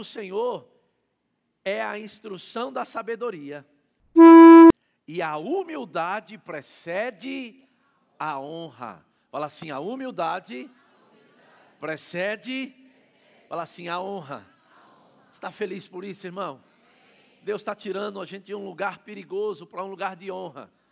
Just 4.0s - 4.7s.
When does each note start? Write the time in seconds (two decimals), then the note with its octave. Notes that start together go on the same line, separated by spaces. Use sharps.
4.16 E4